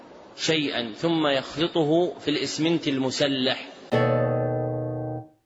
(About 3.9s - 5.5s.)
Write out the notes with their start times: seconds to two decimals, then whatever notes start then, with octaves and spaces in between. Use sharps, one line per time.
3.92 D#2 B2 D#3 A4 C#5 D5